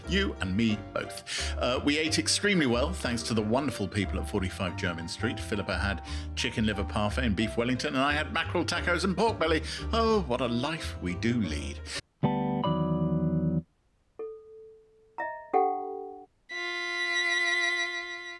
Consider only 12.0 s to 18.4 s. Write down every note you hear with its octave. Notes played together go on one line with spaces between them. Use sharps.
D2 G3 B3 A5
E2 D#3 F#3 D5 B5
A4
D#5 E5 A#5
D4 G4 A4 F#5 G5
F4 B6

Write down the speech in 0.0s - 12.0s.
You and me both. Uh, we ate extremely well thanks to the wonderful people at 45 Jermyn Street. Philippa had chicken liver parfait and beef Wellington, and I had mackerel tacos and pork belly. Oh, what a life we do lead.